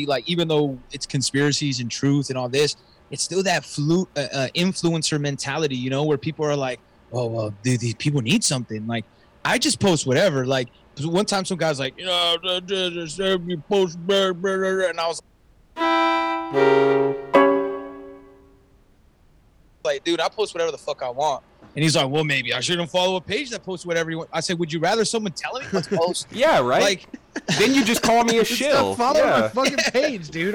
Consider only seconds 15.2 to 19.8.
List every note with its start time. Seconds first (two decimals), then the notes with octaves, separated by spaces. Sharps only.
15.77 E4 G5
16.54 C#3 G4 A#4
17.34 C#4 G4 C#5 E5 B5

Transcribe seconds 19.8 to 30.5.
like, "Dude, I post whatever the fuck I want." And he's like, "Well, maybe I shouldn't follow a page that posts whatever you want." I said, "Would you rather someone tell me what to post?" yeah, right. Like then you just call me a shill. Follow Yeah. my fucking page, dude.